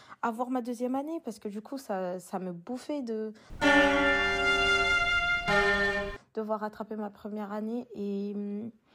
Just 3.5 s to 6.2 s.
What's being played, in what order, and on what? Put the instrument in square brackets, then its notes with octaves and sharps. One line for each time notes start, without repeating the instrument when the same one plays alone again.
[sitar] G3 C#4 D4 [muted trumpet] F5
[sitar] G3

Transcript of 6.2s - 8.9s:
devoir rattraper ma première année, et hum,